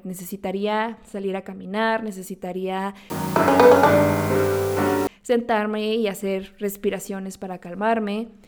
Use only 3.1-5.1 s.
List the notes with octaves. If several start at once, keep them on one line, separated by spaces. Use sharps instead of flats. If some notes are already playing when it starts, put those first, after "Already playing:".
Already playing: G#1 F#2 D#3 F#3 A#3
G1 F#2 D3 F#3 E4
C#4
B3
C#4
G1 G2 D#3 G#3 D4
G2 D3 G3 C4
D3 G3 A#3 C#4 F#4